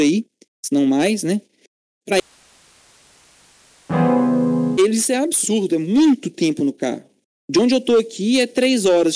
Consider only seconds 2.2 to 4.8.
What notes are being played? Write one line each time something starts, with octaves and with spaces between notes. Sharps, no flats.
C#3 E3 G3 B3 G#4 C5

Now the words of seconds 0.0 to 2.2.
aí, se não mais, né? Para